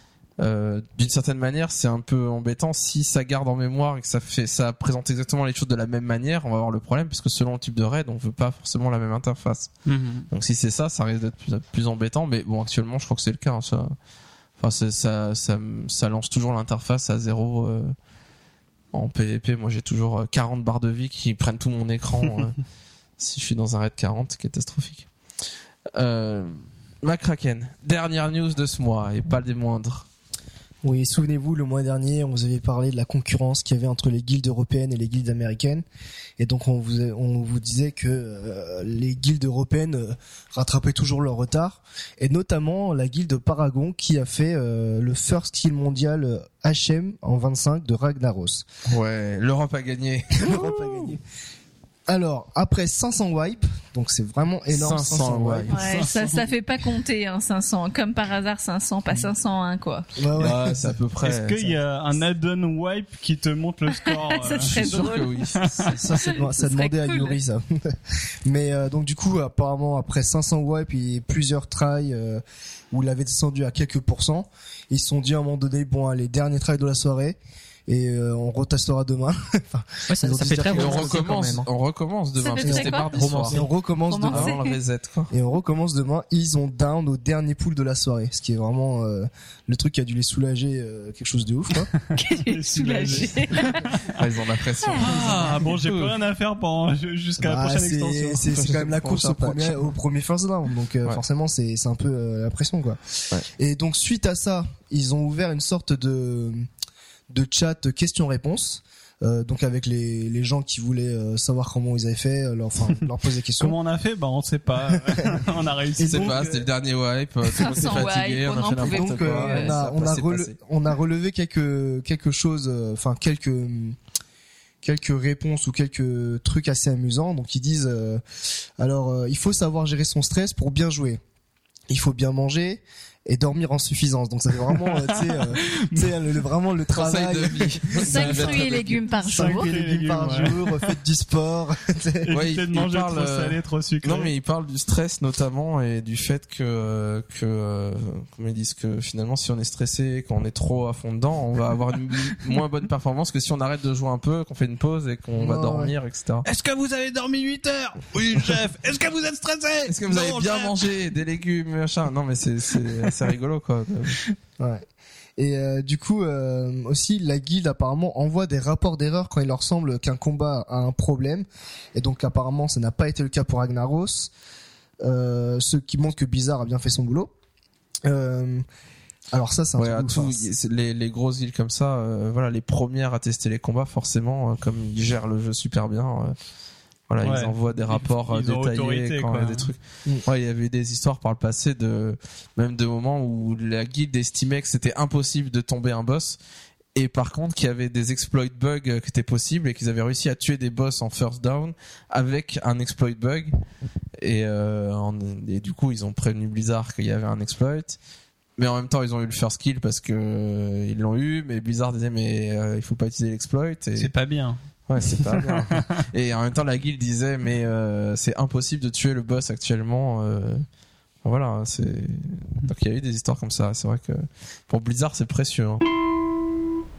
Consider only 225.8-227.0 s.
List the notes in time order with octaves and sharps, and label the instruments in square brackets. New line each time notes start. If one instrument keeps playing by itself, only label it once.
[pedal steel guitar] E4 C6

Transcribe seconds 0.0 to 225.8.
Euh, d'une certaine manière, c'est un peu embêtant si ça garde en mémoire et que ça fait, ça présente exactement les choses de la même manière, on va avoir le problème puisque selon le type de raid, on veut pas forcément la même interface. Mhm. Donc si c'est ça, ça risque d'être plus, plus embêtant. Mais bon, actuellement, je crois que c'est le cas. hein, ça, enfin, ça, ça, ça lance toujours l'interface à zéro euh, en PvP. Moi, j'ai toujours euh, 40 barres de vie qui prennent tout mon écran. euh, si je suis dans un raid 40, c'est catastrophique. Euh, McCracken, dernière news de ce mois et pas des moindres. Oui, souvenez-vous, le mois dernier, on vous avait parlé de la concurrence qu'il y avait entre les guildes européennes et les guildes américaines. Et donc, on vous, on vous disait que euh, les guildes européennes euh, rattrapaient toujours leur retard. Et notamment la guilde Paragon qui a fait euh, le first kill mondial HM en 25 de Ragnaros. Ouais, l'Europe a gagné. L'Europe a gagné. Alors, après 500 wipes, donc c'est vraiment énorme 500 500 wipes. Ouais, ça, ça fait pas compter, hein, 500. Comme par hasard, 500, pas 501, quoi. Ouais, ouais. Ouais, c'est à peu près. Est-ce qu'il y a un add-on wipe qui te montre le score Ça euh, Je serait suis sûr que drôle. oui. ça, ça demandait à. Yuri, ça. Mais euh, donc du coup, apparemment, après 500 wipes et plusieurs tries euh, où il avait descendu à quelques pourcents, ils se sont dit à un moment donné, bon, allez, dernier try de la soirée, et euh, on retestera demain. enfin, Ouais, ça, ça fait très on romancé recommence, même, hein. on recommence demain. Ça parce fait que très c'était mardi soir. Romancé. et on recommence Romancé. demain. Avant le reset, quoi. Et on recommence demain. Ils ont down au dernier pool de la soirée, ce qui est vraiment euh, le truc qui a dû les soulager, euh, quelque chose de ouf. Quoi. Quel soulagé. Ah, ils ont la pression. Ah bon, j'ai plus rien à faire pendant jusqu'à la Bah, prochaine extension. c'est, quand même la course au premier, au premier first down, donc euh, Ouais. forcément c'est, c'est un peu euh, la pression quoi. Ouais. Et donc suite à ça, ils ont ouvert une sorte de de chat questions-réponses. Euh, donc avec les, les gens qui voulaient euh, savoir comment ils avaient fait, euh, leur, enfin leur poser des questions. Comment on a fait? Bah on sait pas. on a réussi. Donc, pas, c'était le dernier wipe, tout le monde était 500 fatigué, on on a fait donc quoi. on a on a passait, rele- passé. on a relevé quelques quelque chose, euh, enfin quelques quelques réponses ou quelques trucs assez amusants. Donc ils disent euh, alors euh, il faut savoir gérer son stress pour bien jouer. Il faut bien manger et dormir en suffisance. Donc ça fait vraiment euh, tu sais euh, tu sais, le, le- vraiment le travail. de vie. 5 fruits et légumes par jour. fruits et légumes par jour, faites du sport. Il- de il manger parle, trop euh, salé, trop sucré. Non mais il parle du stress notamment et du fait que euh, que euh, comment ils disent que finalement si on est stressé, qu'on est trop à fond dedans, on va avoir une moins bonne performance que si on arrête de jouer un peu, qu'on fait une pause et qu'on va Ouais, dormir, etc. Est-ce que vous avez dormi 8 heures? Oui, chef. Est-ce que vous êtes stressé? Est-ce que vous avez bien chef. mangé des légumes machin? Non mais c'est c'est rigolo quoi. Ouais. Et euh, du coup euh, aussi la guilde apparemment envoie des rapports d'erreur quand il leur semble qu'un combat a un problème et donc apparemment ça n'a pas été le cas pour Ragnaros euh, ce qui montre que Blizzard a bien fait son boulot euh, alors ça c'est un Ouais, truc tout, hein. les, les grosses villes comme ça, euh, voilà, les premières à tester les combats, forcément, euh, comme ils gèrent le jeu super bien, voilà, Ouais. ils envoient des rapports euh, ils détaillés autorité, quand il y a quoi. des trucs. Ouais, il y avait des histoires par le passé de, même de moments où la guilde estimait que c'était impossible de tomber un boss. Et par contre, qu'il y avait des exploit bugs euh, qui étaient possibles et qu'ils avaient réussi à tuer des boss en first down avec un exploit bug. Et, euh, et du coup, ils ont prévenu Blizzard qu'il y avait un exploit. Mais en même temps, ils ont eu le first kill parce que euh, ils l'ont eu. Mais Blizzard disait mais euh, il faut pas utiliser l'exploit. Et C'est pas bien. Ouais, c'est pas bien. Et en même temps, la guilde disait mais euh, c'est impossible de tuer le boss actuellement. euh. Voilà, c'est donc il y a eu des histoires comme ça. C'est vrai que pour Blizzard, c'est précieux. Hein.